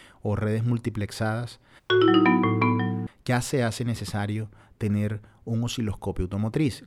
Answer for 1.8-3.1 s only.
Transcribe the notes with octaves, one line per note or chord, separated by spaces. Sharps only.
A2 F#4
E4
F#3
D#4
F#3 B3
A2
A2 B3
F#3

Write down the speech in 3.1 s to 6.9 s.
ya se hace necesario tener un osciloscopio automotriz.